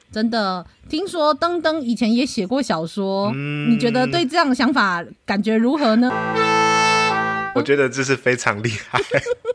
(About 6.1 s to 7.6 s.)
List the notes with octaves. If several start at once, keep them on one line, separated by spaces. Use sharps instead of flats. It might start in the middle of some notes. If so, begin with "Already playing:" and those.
Already playing: A2 E3 G4
A4
G4